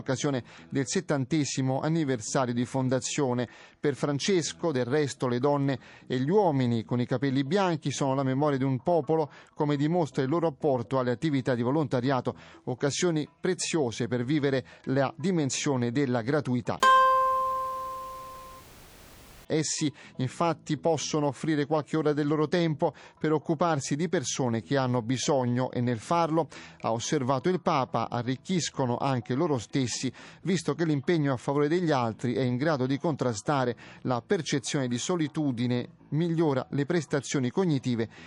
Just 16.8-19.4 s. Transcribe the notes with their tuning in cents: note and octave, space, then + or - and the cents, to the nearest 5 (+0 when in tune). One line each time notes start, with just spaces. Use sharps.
C5 +0